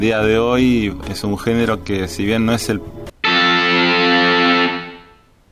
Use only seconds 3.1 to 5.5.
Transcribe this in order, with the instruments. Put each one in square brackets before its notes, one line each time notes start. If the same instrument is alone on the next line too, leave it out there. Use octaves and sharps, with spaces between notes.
[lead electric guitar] F2 A4